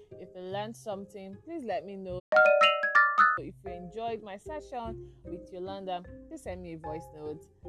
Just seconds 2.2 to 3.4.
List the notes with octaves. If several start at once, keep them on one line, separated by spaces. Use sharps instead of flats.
D#5 F#5 F6
D5 D#7
E6 A#6 C7 D#7 F7 F#7
G#6
D6 F6 A6 A#6
D#6 E6 F#6 A6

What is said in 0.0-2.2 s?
If you learned something, please let me know.